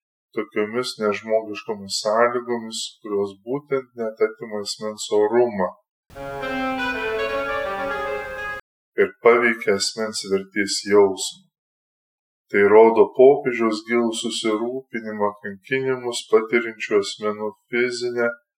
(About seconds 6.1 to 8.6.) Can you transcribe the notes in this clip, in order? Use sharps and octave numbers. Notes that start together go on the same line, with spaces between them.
C#3
C4
B4
A3
C#5
C#4
D5
G3
C#4
G#4
C5
G#4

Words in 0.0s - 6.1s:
tokiomis nežmogiškomis sąlygomis, kurios būtent net atima asmens orumą